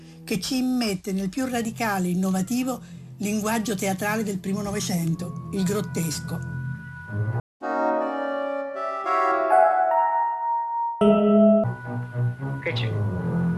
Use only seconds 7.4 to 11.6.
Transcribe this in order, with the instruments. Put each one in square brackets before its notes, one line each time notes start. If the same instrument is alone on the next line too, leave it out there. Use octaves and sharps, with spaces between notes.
[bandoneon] A#3 C#4 D#4 F#4
C#4 D5
G4 E5
E4 F#4 G4 C#5 E5 F5
[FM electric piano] E5 F#5 G#5
A#5
G#3 E5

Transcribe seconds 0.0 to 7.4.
che ci immette nel più radicale e innovativo linguaggio teatrale del primo Novecento, il grottesco.